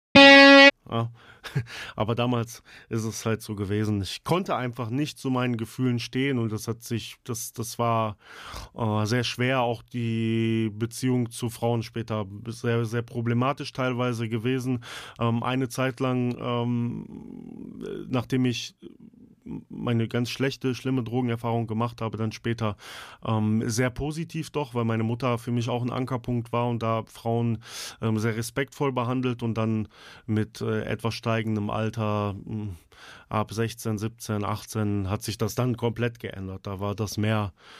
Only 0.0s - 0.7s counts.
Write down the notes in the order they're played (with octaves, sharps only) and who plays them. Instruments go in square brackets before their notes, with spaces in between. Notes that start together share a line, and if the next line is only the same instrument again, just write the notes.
[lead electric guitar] C#4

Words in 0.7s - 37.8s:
Ja. Aber damals ist es halt so gewesen. Ich konnte einfach nicht zu meinen Gefühlen stehen und das hat sich, das, das war äh, sehr schwer. Auch die Beziehung zu Frauen später sehr, sehr problematisch teilweise gewesen. Ähm, eine Zeit lang, ähm, nachdem ich meine ganz schlechte, schlimme Drogenerfahrung gemacht habe, dann später ähm, sehr positiv doch, weil meine Mutter für mich auch ein Ankerpunkt war und da Frauen ähm, sehr respektvoll behandelt und dann mit äh, etwas steigendem Alter mh, hm, ab 16, 17, 18 hat sich das dann komplett geändert. Da war das mehr